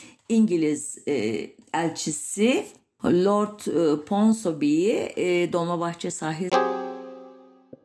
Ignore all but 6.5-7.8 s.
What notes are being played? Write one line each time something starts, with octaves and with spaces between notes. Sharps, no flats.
F#3 C4 G4 G#4